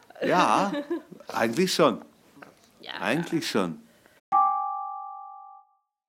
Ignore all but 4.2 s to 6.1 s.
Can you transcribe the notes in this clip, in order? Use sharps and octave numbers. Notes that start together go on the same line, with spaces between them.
G5 G#5 D6